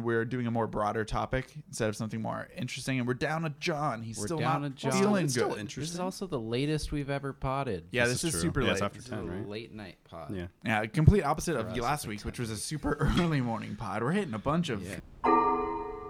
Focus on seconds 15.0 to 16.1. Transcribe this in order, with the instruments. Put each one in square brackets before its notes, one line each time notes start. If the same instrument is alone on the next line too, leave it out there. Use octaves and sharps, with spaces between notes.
[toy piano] E4 G#4 A4 F#5 A#5 C6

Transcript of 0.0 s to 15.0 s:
We're doing a more broader topic instead of something more interesting, and we're down to John. He's We're still down not to John. feeling It's good. still This is also the latest we've ever potted. yeah, This this, is is, true. super Yeah, late. it's after This is 10, a right? late night pod. Yeah. Yeah, complete opposite For of us, last week, like which was a super early morning pod. We're hitting a bunch of Yeah.